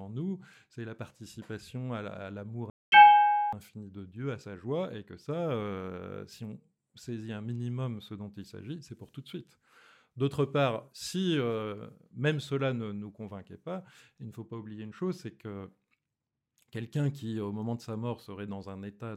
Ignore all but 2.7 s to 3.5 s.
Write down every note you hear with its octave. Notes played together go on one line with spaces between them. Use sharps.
G#5 G6 C#7 E7 G7